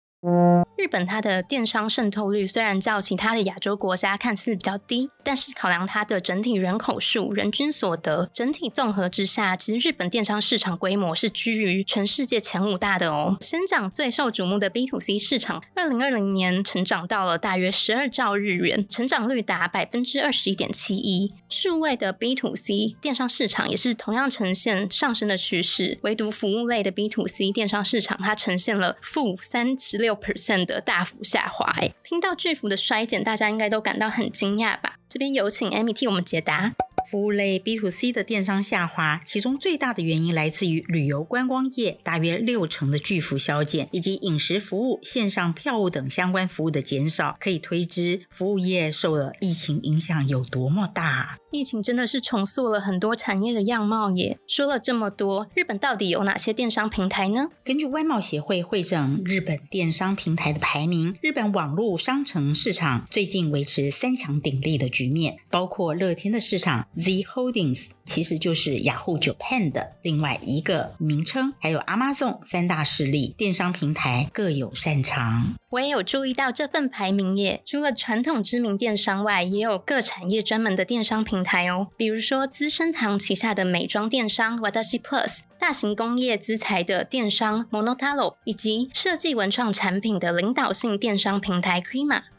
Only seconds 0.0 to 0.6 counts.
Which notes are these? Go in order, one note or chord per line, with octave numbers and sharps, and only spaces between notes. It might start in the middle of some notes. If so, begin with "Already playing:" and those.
F3